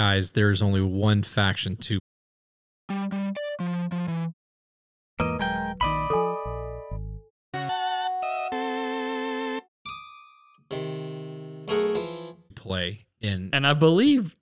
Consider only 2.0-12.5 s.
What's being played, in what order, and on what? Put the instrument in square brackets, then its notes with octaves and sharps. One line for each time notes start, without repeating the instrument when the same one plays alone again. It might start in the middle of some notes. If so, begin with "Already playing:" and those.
[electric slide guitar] G3
G3
D5
F3
F3
E3
[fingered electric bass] E2 G#2 E3 [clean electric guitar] A#3 D#5 [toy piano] B4
[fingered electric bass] D#1 F#3 [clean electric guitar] G#3 A#4 G5
[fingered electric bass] A#1 A#2 D#3 [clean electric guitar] D5 D#5 B5
[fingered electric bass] D#3 F3 [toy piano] A4 G#5
[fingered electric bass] A#1
G#1
[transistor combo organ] C#3 [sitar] F#4
[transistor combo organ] F#5 A5
D#5 E5
C4 A4
[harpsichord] D6 D#6
C3 D#3
B1 A3 G#4 A#4 F#5
E3 F3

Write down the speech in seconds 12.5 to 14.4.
play in. and i believe